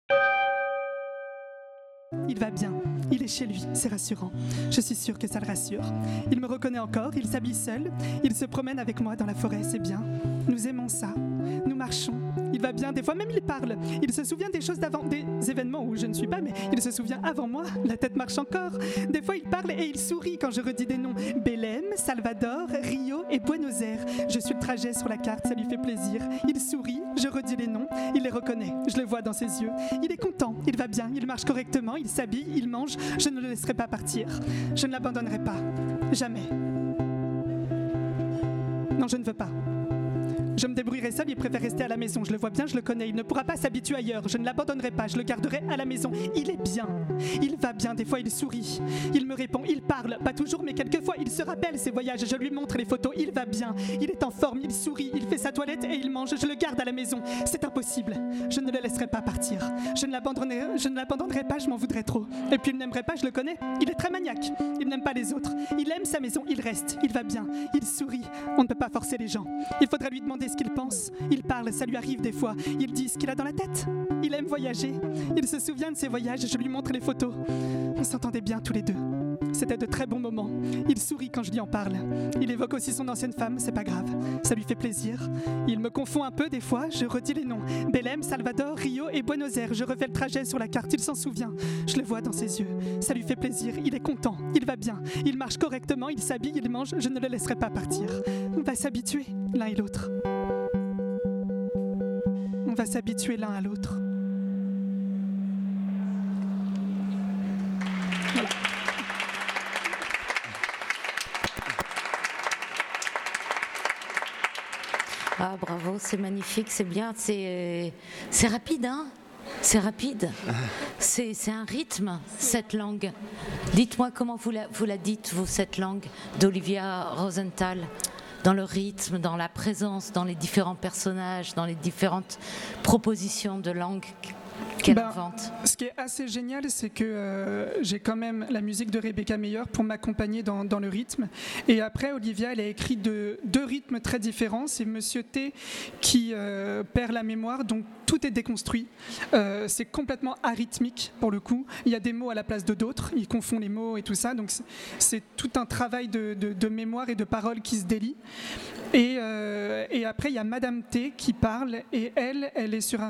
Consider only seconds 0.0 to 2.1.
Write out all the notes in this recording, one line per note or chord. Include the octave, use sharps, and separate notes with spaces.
C#5 G5 D#6 G6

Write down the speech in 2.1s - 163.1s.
Il va bien. Il est chez lui, c'est rassurant. Je suis sûre que ça le rassure. Il me reconnaît encore, il s'habille seul. Il se promène avec moi dans la forêt, c'est bien. Nous aimons ça. Nous marchons. Il va bien, des fois même il parle. Il se souvient des choses d'avant, des événements où je ne suis pas, mais il se souvient avant moi. La tête marche encore. Des fois il parle et il sourit quand je redis des noms. Belém, Salvador, Rio et Buenos Aires. Je suis le trajet sur la carte, ça lui fait plaisir. Il sourit, je redis les noms, il les reconnaît. Je le vois dans ses yeux. Il est content, il va bien, il marche correctement, il s'habille, il mange. Je ne le laisserai pas partir. Je ne l'abandonnerai pas. Jamais. Non, je ne veux pas. Je me débrouillerai seul, il préfère rester à la maison. Je le vois bien, je le connais. Il ne pourra pas s'habituer ailleurs. Je ne l'abandonnerai pas, je le garderai à la maison. Il est bien. Il va bien, des fois il sourit. Il me répond, il parle. Pas toujours, mais quelquefois il se rappelle ses voyages. Je lui montre les photos. Il va bien. Il est en forme, il sourit. Il fait sa toilette et il mange. Je le garde à la maison. C'est impossible. Je ne le laisserai pas partir. Je ne l'abandonnerai, pas, je m'en voudrais trop. Et puis il n'aimerait pas, je le connais. Il est très maniaque. Il n'aime pas les autres. Il aime sa maison, il reste. Il va bien. Il sourit. On ne peut pas forcer les gens. Il faudra lui demander ce qu'il pense. Il parle, ça lui arrive des fois. Il dit ce qu'il a dans la tête. Il aime voyager. Il se souvient de ses voyages. Je lui montre les photos. On s'entendait bien tous les deux. C'était de très bons moments. Il sourit quand je lui en parle. Il évoque aussi son ancienne femme, c'est pas grave. Ça lui fait plaisir. Il me confond un peu des fois, je redis les noms. Belém, Salvador, Rio et Buenos Aires. Je refais le trajet sur la carte, il s'en souvient. Je le vois dans ses yeux. Ça lui fait plaisir, il est content, il va bien. Il marche correctement, il s'habille, il mange, je ne le laisserai pas partir. On va s'habituer l'un et l'autre. On va s'habituer l'un à l'autre. Ah bravo, c'est magnifique, c'est bien, c'est rapide, hein C'est rapide. C'est c'est un rythme, cette langue. Dites-moi comment vous la, vous la dites, vous, cette langue d'Olivia Rosenthal dans le rythme, dans la présence, dans les différents personnages, dans les différentes propositions de langue qu'elle invente. Ce qui est assez génial, c'est que euh, j'ai quand même la musique de Rebecca Meyer pour m'accompagner dans, dans le rythme. Et après, Olivia, elle a écrit de, deux rythmes très différents. C'est Monsieur T qui euh, perd la mémoire, donc tout est déconstruit. Euh, c'est complètement arythmique pour le coup. Il y a des mots à la place de d'autres. Il confond les mots et tout ça. Donc c'est- tout un travail de, de- de mémoire et de parole qui se délie. Et, et après, il y a Madame T qui parle et elle, elle est sur un